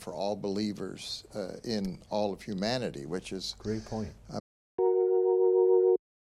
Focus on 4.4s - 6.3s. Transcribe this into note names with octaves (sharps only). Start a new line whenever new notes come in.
F#4 A#4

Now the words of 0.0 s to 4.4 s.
for all believers uh, in all of humanity, which is great point. I